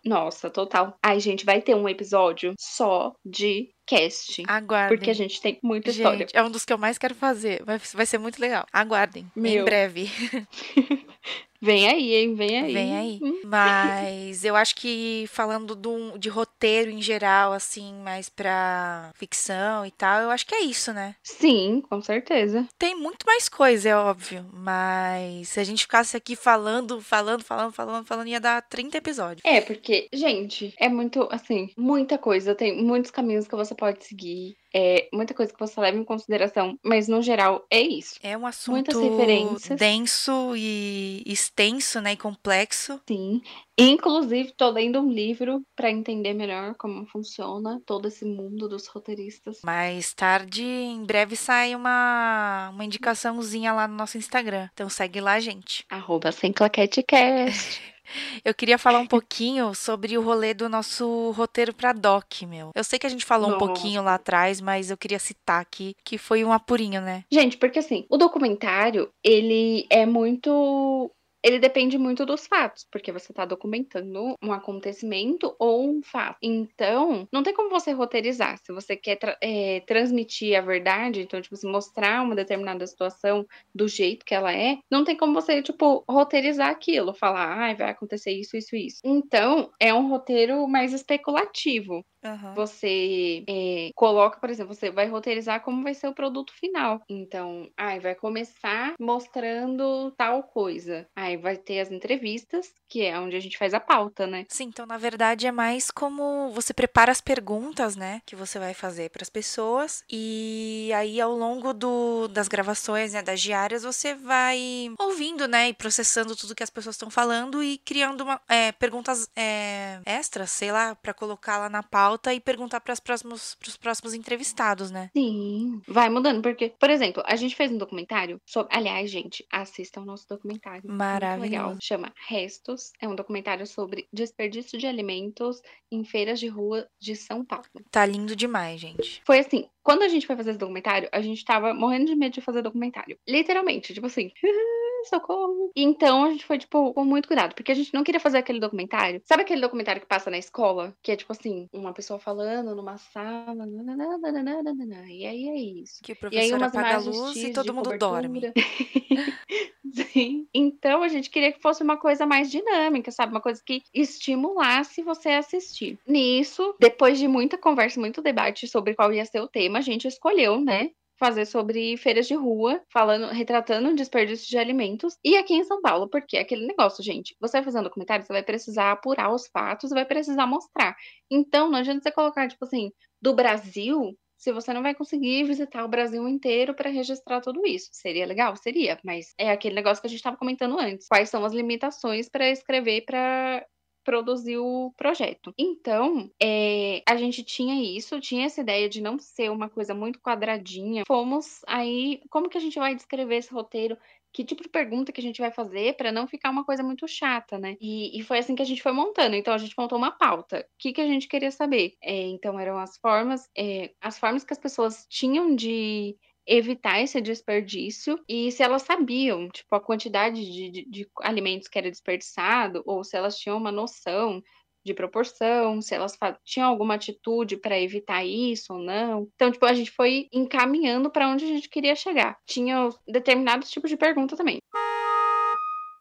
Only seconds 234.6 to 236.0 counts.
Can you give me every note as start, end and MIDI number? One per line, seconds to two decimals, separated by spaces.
234.74 235.53 68
234.74 235.53 70
234.74 235.98 87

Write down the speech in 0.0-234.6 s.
Nossa, total. Ai, gente, vai ter um episódio só de casting. Aguardem. Porque a gente tem muita história. Gente, é um dos que eu mais quero fazer. Vai, vai ser muito legal. Aguardem. Em Meu. breve. Vem aí, hein? Vem aí. Vem aí. Hum. Mas eu acho que falando do- de roteiro em geral, assim, mais pra ficção e tal, eu acho que é isso, né? Sim, com certeza. Tem muito mais coisa, é óbvio. Mas se a gente ficasse aqui falando, falando, falando, falando, falando, ia dar 30 episódios. É, porque, gente, é muito, assim, muita coisa. Tem muitos caminhos que você pode seguir. É muita coisa que você leva em consideração. Mas, no geral, é isso. É um assunto denso e extenso, né? E complexo. Sim. Inclusive, tô lendo um livro pra entender melhor como funciona todo esse mundo dos roteiristas. Mais tarde, em breve, sai uma, uma indicaçãozinha lá no nosso Instagram. Então segue lá, gente. Arroba sem claquetecast. Eu queria falar um pouquinho sobre o rolê do nosso roteiro pra doc, meu. Eu sei que a gente falou um Nossa. pouquinho lá atrás, mas eu queria citar aqui que foi um apurinho, né? Gente, porque assim, o documentário, ele é muito ele depende muito dos fatos, porque você está documentando um acontecimento ou um fato. Então, não tem como você roteirizar. Se você quer tra é, transmitir a verdade, então, tipo, se mostrar uma determinada situação do jeito que ela é, não tem como você, tipo, roteirizar aquilo, falar, ah, vai acontecer isso, isso, isso. Então, é um roteiro mais especulativo. Uhum. Você é, coloca, por exemplo, você vai roteirizar como vai ser o produto final. Então, ai, vai começar mostrando tal coisa. Aí vai ter as entrevistas, que é onde a gente faz a pauta, né? Sim, então na verdade é mais como você prepara as perguntas, né, que você vai fazer para as pessoas e aí ao longo do, das gravações, né, das diárias, você vai ouvindo, né, e processando tudo que as pessoas estão falando e criando uma, é, perguntas é, extras, sei lá, para colocar lá na pauta pauta e perguntar para os próximos, próximos entrevistados, né? Sim, vai mudando, porque, por exemplo, a gente fez um documentário sobre. Aliás, gente, assistam o nosso documentário. Maravilhoso. legal. Chama Restos. É um documentário sobre desperdício de alimentos em feiras de rua de São Paulo. Tá lindo demais, gente. Foi assim, quando a gente foi fazer esse documentário, a gente tava morrendo de medo de fazer documentário. Literalmente, tipo assim. socorro. Então a gente foi, tipo, com muito cuidado, porque a gente não queria fazer aquele documentário. Sabe aquele documentário que passa na escola? Que é tipo assim, uma pessoa falando numa sala, e aí é isso. Que o professor aí apaga a luz e todo mundo dorme. Sim. Então a gente queria que fosse uma coisa mais dinâmica, sabe? Uma coisa que estimulasse você a assistir. Nisso, depois de muita conversa, muito debate sobre qual ia ser o tema, a gente escolheu, né? Fazer sobre feiras de rua, falando, retratando o desperdício de alimentos. E aqui em São Paulo, porque é aquele negócio, gente, você vai fazer um documentário, você vai precisar apurar os fatos, vai precisar mostrar. Então, não adianta você colocar, tipo assim, do Brasil, se você não vai conseguir visitar o Brasil inteiro para registrar tudo isso. Seria legal? Seria, mas é aquele negócio que a gente estava comentando antes. Quais são as limitações para escrever para produzir o projeto. Então, é, a gente tinha isso, tinha essa ideia de não ser uma coisa muito quadradinha. Fomos aí, como que a gente vai descrever esse roteiro? que tipo de pergunta que a gente vai fazer para não ficar uma coisa muito chata, né? E, e, foi assim que a gente foi montando. Então a gente montou uma pauta. O que, que a gente queria saber? É, então eram as formas, é, as formas que as pessoas tinham de evitar esse desperdício. E se elas sabiam, tipo, a quantidade de, de, de alimentos que era desperdiçado ou se elas tinham uma noção de proporção, se elas tinham alguma atitude para evitar isso ou não. Então, tipo, a gente foi encaminhando para onde a gente queria chegar. Tinha determinados tipos de pergunta também.